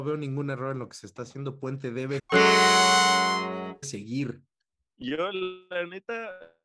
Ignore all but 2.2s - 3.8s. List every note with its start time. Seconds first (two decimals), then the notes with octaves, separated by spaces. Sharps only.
2.32 F#2 F#3 G#3 A4 F#5 C6 F#6 C7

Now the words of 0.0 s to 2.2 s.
veo ningún error en lo que se está haciendo. Puente debe